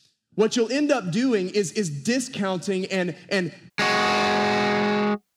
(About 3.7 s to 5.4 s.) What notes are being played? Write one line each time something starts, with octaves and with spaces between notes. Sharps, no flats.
G#3 F#4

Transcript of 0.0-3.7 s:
What you'll end up doing is, is discounting and, and,